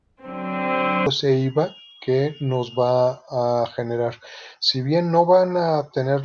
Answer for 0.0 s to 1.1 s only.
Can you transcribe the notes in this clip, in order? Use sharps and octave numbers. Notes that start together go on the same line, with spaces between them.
D3 F#3 C4